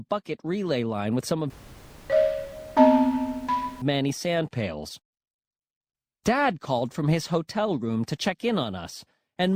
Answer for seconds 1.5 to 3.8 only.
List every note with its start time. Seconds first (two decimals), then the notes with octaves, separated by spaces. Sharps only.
2.10 C#5 D#5
2.77 B3 C4 D#5 A5
3.49 B5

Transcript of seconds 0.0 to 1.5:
bucket relay line with some of